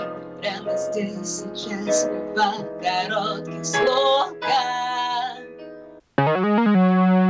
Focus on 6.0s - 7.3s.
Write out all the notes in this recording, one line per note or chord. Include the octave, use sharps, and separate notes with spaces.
C#3
D#3
F#3
G#3
A#3
G#3
F#3